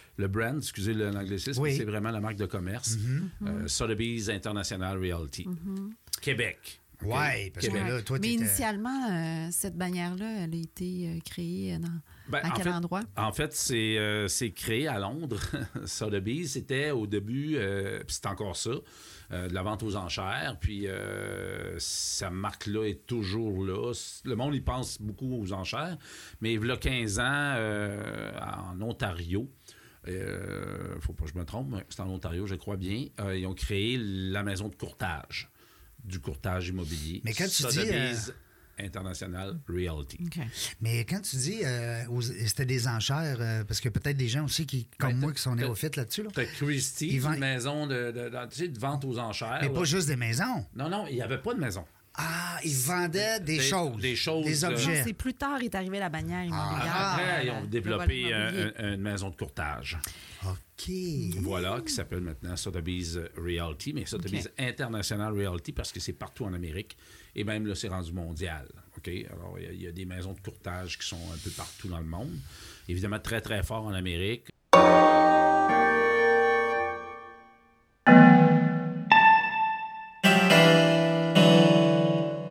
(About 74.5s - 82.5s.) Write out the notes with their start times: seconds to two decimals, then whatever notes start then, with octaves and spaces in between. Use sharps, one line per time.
74.73 F2 D#4 G4 C#5 D#7
75.69 A#3 A#4 D5 G5 C#6 G6
78.07 D#3 E3 F#3 A3 B3
79.12 A5
80.24 F3 F#3 G4 E5
80.50 E3 A#3 D4 E4
81.36 D3 E3 F#3